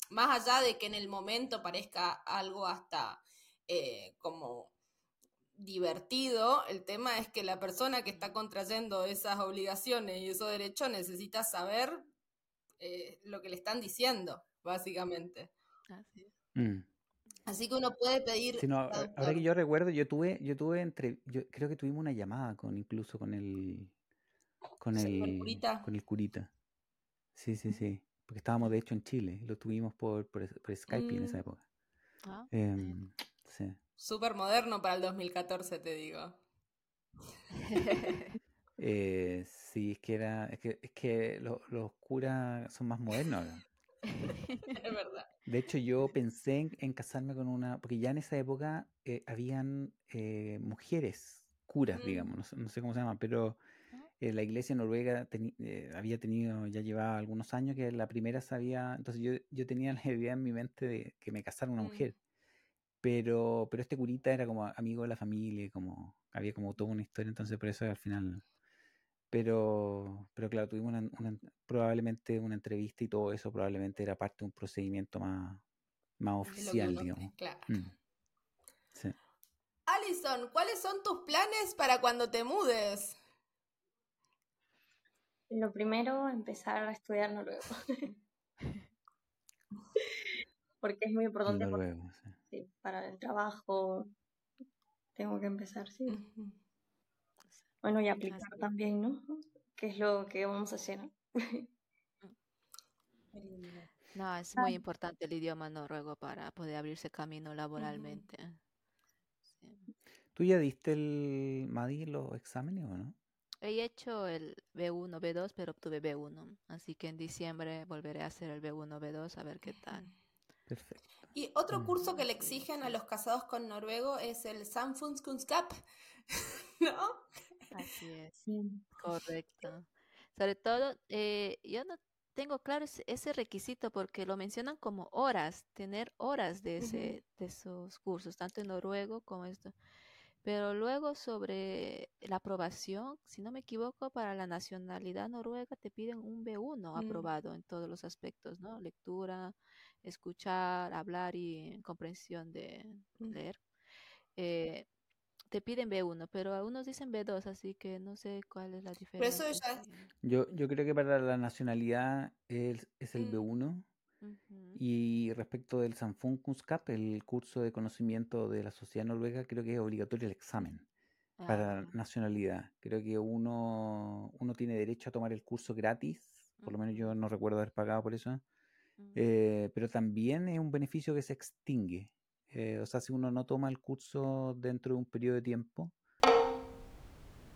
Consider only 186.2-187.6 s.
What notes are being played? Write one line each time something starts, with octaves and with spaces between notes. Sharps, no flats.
C4 A#4